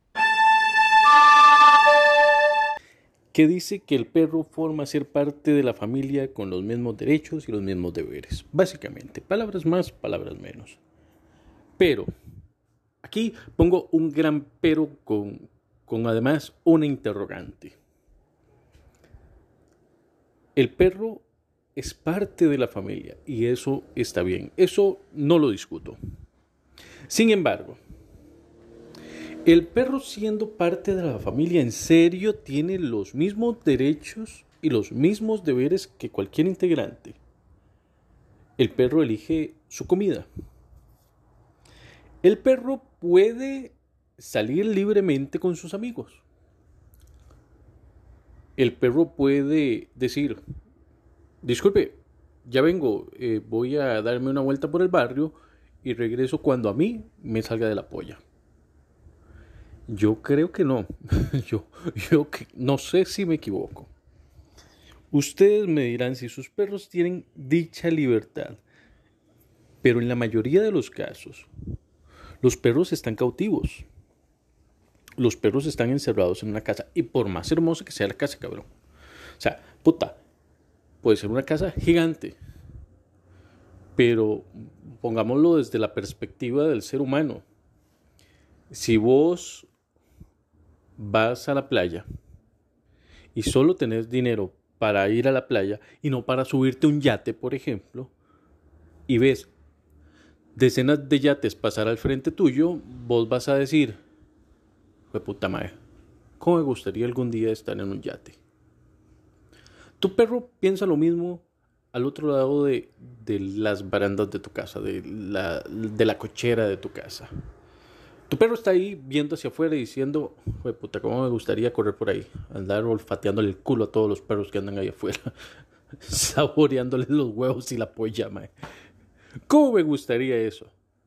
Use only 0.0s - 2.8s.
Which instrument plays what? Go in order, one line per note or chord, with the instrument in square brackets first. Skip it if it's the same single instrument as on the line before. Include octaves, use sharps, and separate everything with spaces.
[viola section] A5
[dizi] D6
D5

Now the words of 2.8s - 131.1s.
que dice que el perro forma ser parte de la familia con los mismos derechos y los mismos deberes. Básicamente, palabras más, palabras menos. Pero, aquí pongo un gran pero con, con además una interrogante. El perro es parte de la familia y eso está bien, eso no lo discuto. Sin embargo, el perro siendo parte de la familia en serio tiene los mismos derechos y los mismos deberes que cualquier integrante. El perro elige su comida. El perro puede salir libremente con sus amigos. El perro puede decir, disculpe, ya vengo, eh, voy a darme una vuelta por el barrio y regreso cuando a mí me salga de la polla. Yo creo que no. yo, yo no sé si me equivoco. Ustedes me dirán si sus perros tienen dicha libertad. Pero en la mayoría de los casos, los perros están cautivos. Los perros están encerrados en una casa. Y por más hermosa que sea la casa, cabrón. O sea, puta, puede ser una casa gigante. Pero pongámoslo desde la perspectiva del ser humano. Si vos vas a la playa y solo tenés dinero para ir a la playa y no para subirte un yate, por ejemplo, y ves decenas de yates pasar al frente tuyo, vos vas a decir, de puta madre, ¿cómo me gustaría algún día estar en un yate? Tu perro piensa lo mismo al otro lado de, las barandas de tu casa, de la, de la cochera de tu casa. Tu perro está ahí viendo hacia afuera y diciendo, puta, ¿cómo me gustaría correr por ahí? Andar olfateándole el culo a todos los perros que andan ahí afuera. Saboreándoles los huevos y la polla, mae. ¿Cómo me gustaría eso?